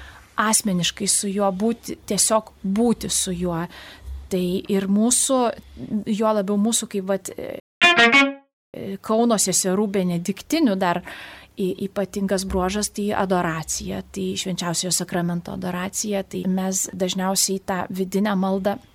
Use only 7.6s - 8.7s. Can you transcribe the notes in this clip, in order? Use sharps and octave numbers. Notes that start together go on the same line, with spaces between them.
F4
A#3
C#4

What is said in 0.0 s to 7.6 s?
asmeniškai su juo, būti, tiesiog būti su juo. Tai ir mūsų, juo labiau mūsų kaip vat,